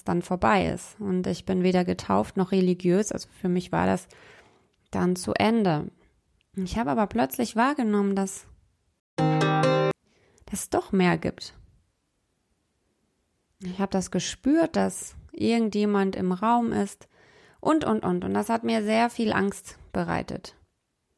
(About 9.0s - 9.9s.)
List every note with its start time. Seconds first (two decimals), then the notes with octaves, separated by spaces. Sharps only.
9.18 D#3 C4
9.41 G3
9.63 C4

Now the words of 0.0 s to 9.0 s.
dann vorbei ist. Und ich bin weder getauft noch religiös, also für mich war das dann zu Ende. Ich habe aber plötzlich wahrgenommen, dass,